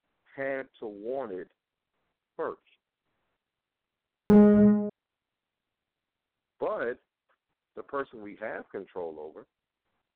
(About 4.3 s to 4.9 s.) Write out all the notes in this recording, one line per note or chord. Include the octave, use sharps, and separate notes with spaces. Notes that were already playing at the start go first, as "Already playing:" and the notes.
Already playing: G#3